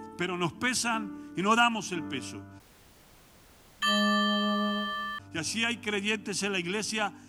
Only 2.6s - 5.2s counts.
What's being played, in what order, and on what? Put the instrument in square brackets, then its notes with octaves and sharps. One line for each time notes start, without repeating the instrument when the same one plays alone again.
[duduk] G#3 [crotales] D6 A6 G7